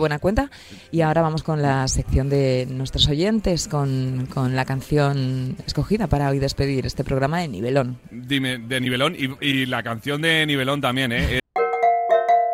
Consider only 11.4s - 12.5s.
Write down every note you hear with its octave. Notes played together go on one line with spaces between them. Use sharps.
F#4 A#4 C#5 F#5
F#5
F5
F#4 A#4 C#5 E5
F5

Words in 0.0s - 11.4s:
buena cuenta. Y ahora vamos con la sección de nuestros oyentes, con, con la canción escogida para hoy despedir este programa de Nivelón. Dime, de Nivelón y, y la canción de Nivelón también, ¿eh?